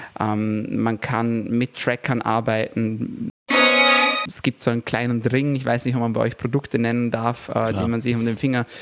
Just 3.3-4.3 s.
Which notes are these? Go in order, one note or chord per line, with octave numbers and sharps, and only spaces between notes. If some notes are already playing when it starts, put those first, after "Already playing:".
B3 C#4 C5 D#5 D#6